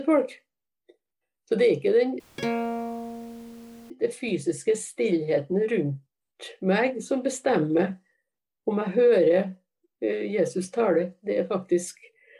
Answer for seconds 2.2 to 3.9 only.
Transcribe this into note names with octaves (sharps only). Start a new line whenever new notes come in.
A#3 C#5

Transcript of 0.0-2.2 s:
til folk. Så det er ikke den,